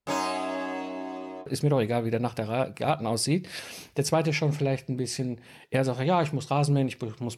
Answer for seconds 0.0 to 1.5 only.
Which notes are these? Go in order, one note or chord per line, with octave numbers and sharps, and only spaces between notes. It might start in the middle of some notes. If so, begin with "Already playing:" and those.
F#2 C#4 D#4